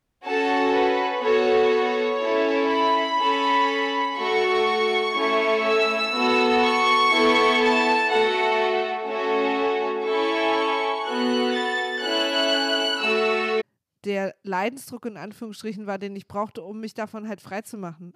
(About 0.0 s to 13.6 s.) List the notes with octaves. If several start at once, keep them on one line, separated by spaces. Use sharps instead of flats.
C#4 F#4 A4 A5
B4
B3 F#4 A4 C#5
C#5
C#4 E4 A4
B5
C#4 A4
A3 F#4 A4 C#6
A3 C#4 E4 A4
E6
B3 F#4 A4
C#6
B3 E4 A4
A5
A3 F#4 A4 F#5
A3 C#4 F#4 A4
C#4 E4 A4 C#6
B3 F#4 A4 F#6
A6
C#4 E4 A4 F#6
A3 F#4 A4 E6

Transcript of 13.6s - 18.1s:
der Leidensdruck in Anführungsstrichen war, den ich brauchte, um mich davon halt frei zu machen.